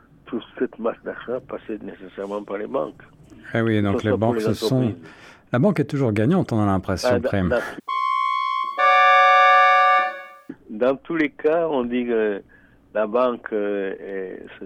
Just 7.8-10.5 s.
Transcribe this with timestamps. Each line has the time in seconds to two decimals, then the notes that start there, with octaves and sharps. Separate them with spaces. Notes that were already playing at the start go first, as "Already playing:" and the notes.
7.88 C6 C#6
8.78 C#5 D5 F#5 D6